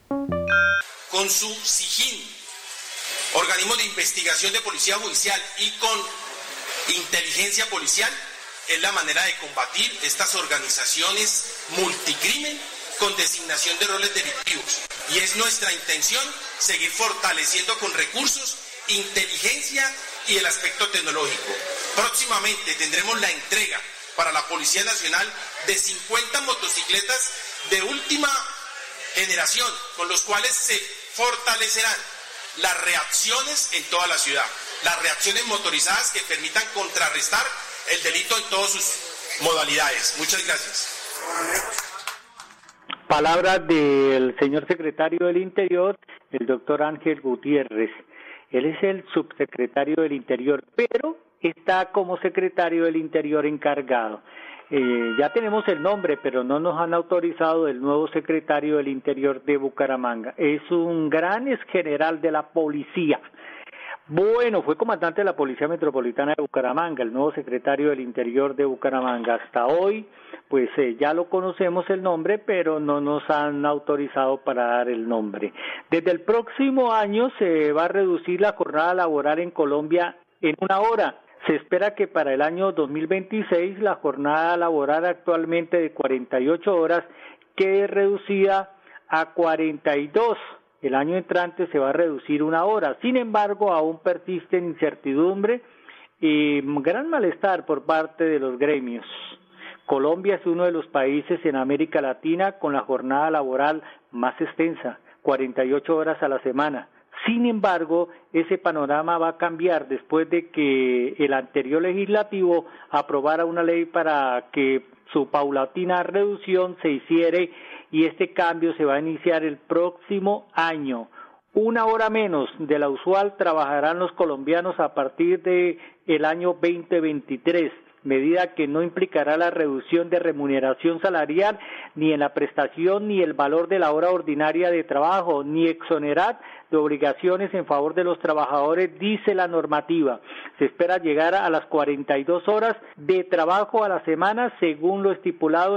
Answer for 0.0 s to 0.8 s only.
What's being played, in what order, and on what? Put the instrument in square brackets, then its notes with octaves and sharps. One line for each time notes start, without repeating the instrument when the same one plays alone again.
[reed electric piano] C#4
F2 D5
[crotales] F6 G6 D#7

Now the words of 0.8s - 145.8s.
con su SIGIN, organismo de investigación de policía judicial y con inteligencia policial, es la manera de combatir estas organizaciones multicrimen con designación de roles delictivos. Y es nuestra intención seguir fortaleciendo con recursos, inteligencia y el aspecto tecnológico. Próximamente tendremos la entrega para la Policía Nacional de 50 motocicletas de última generación, con los cuales se fortalecerán las reacciones en toda la ciudad, las reacciones motorizadas que permitan contrarrestar el delito en todas sus modalidades. Muchas gracias. Palabras del señor secretario del Interior, el doctor Ángel Gutiérrez. Él es el subsecretario del Interior, pero está como secretario del Interior encargado. Eh, ya tenemos el nombre, pero no nos han autorizado el nuevo secretario del Interior de Bucaramanga. Es un gran ex general de la policía. Bueno, fue comandante de la Policía Metropolitana de Bucaramanga, el nuevo secretario del Interior de Bucaramanga. Hasta hoy, pues eh, ya lo conocemos el nombre, pero no nos han autorizado para dar el nombre. Desde el próximo año se va a reducir la jornada laboral en Colombia en una hora se espera que para el año 2026 la jornada laboral actualmente de 48 horas quede reducida a 42. El año entrante se va a reducir una hora. Sin embargo, aún persiste incertidumbre y gran malestar por parte de los gremios. Colombia es uno de los países en América Latina con la jornada laboral más extensa, 48 horas a la semana. Sin embargo, ese panorama va a cambiar después de que el anterior legislativo aprobara una ley para que su paulatina reducción se hiciera y este cambio se va a iniciar el próximo año. Una hora menos de la usual trabajarán los colombianos a partir de el año 2023 medida que no implicará la reducción de remuneración salarial ni en la prestación ni el valor de la hora ordinaria de trabajo, ni exonerar de obligaciones en favor de los trabajadores, dice la normativa. Se espera llegar a las 42 horas de trabajo a la semana según lo estipulado